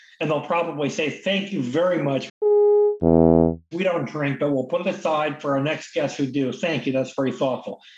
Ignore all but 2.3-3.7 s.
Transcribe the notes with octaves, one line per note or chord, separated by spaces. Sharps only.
G#4
E2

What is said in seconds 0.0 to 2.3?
And they'll probably say, Thank you very much.